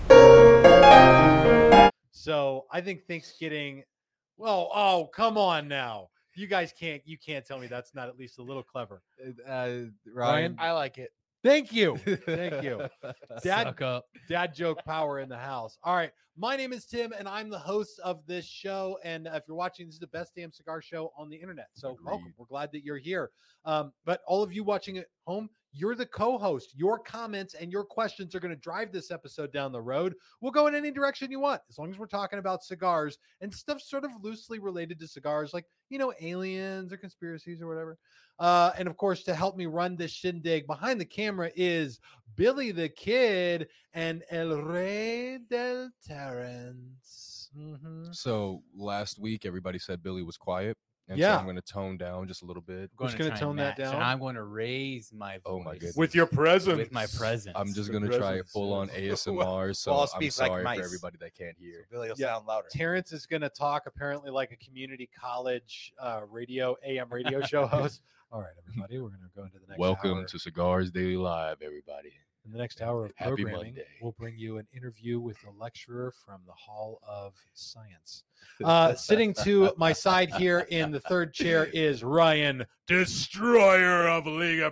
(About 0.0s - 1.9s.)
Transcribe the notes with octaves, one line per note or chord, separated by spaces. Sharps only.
C3 A#4 C#5
A#3
F3 C#5 F5
G#5
C3 D#5 G5
D#3
A#3
G3 F5 G#5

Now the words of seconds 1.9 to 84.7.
So I think Thanksgiving, well, oh, come on now. You guys can't you can't tell me that's not at least a little clever. Uh, Ryan? Ryan, I like it. Thank you. Thank you. Dad up. dad joke power in the house. All right. My name is Tim, and I'm the host of this show. And if you're watching, this is the best damn cigar show on the internet. So welcome. We're glad that you're here. Um, but all of you watching at home, you're the co-host. Your comments and your questions are going to drive this episode down the road. We'll go in any direction you want, as long as we're talking about cigars and stuff sort of loosely related to cigars, like you know, aliens or conspiracies or whatever. Uh, and of course, to help me run this shindig behind the camera is Billy the Kid and El Rey del Terrence. Mhm. so last week everybody said Billy was quiet, and Yeah. so I'm going to tone down just a little bit. I'm just gonna tone that match, and down. I'm going to raise my voice Oh my goodness. With your presence. with my presence. I'm just going to try presence, full on. ASMR, so Well, I'm speak like sorry mice. for everybody that can't So hear. Billy will Yeah. sound louder. Terrence is going to talk apparently like a community college uh, radio AM radio show host. All right, everybody, we're going to go into the next Welcome hour. to Cigars Daily Live, everybody. In the next hour of Happy programming, Monday. we'll bring you an interview with a lecturer from the Hall of Science. Uh, sitting to my side here in the third chair is Ryan, destroyer of Liga